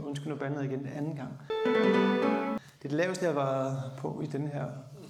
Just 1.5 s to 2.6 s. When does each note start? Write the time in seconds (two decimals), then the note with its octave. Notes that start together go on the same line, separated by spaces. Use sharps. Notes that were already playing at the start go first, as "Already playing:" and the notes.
Already playing: A4
1.65 B3
1.75 A3
1.83 G3 B3
1.93 G3 B3
2.22 A3 C#4